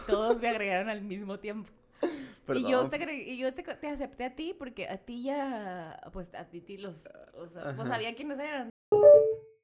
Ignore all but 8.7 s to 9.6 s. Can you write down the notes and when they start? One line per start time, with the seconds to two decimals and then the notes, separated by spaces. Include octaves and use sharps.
8.92 G#4
9.03 D5
9.14 A4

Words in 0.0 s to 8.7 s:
Todos me agregaron al mismo tiempo. Y yo, te, y yo te, te, acepté a ti porque a ti ya, pues a ti, ti los, o sea, pues sabía quiénes eran.